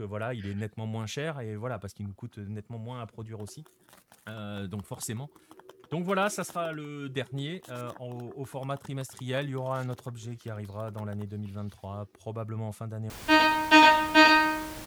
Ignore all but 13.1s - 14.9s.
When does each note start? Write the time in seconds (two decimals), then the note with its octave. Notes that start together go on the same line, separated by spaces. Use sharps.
13.29 D#4
13.72 D#4
14.15 D#4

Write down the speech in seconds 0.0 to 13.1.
voilà, il est nettement moins cher, et voilà, parce qu'il nous coûte nettement moins à produire aussi. donc forcément, donc voilà, ça sera le dernier euh, au, format trimestriel. Il y aura un autre objet qui arrivera dans l'année 2023. Probablement en fin d'année,